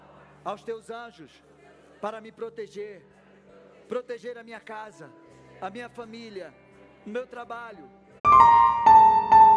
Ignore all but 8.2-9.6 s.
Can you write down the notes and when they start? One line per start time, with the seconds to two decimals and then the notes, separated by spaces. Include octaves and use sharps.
8.25 D6
8.32 C6
8.40 A#5
8.86 A5
9.32 A5